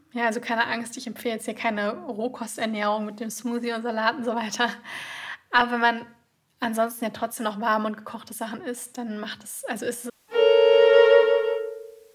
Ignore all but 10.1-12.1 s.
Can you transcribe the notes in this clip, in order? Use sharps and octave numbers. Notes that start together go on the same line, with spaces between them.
A4 A#4 C#5